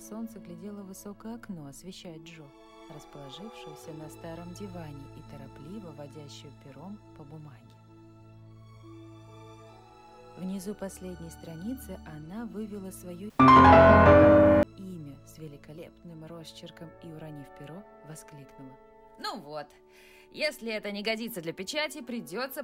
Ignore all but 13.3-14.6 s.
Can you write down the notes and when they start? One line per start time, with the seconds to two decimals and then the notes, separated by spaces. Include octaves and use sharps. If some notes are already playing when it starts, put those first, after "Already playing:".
13.39 C3 D6
13.48 C6
13.56 F1 B5
13.64 G#5
13.72 F1 E5
13.89 G#3
14.06 G#2 D5
14.22 G#2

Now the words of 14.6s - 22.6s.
имя с великолепным росчерком и, уронив перо, воскликнула. Ну вот, если это не годится для печати, придется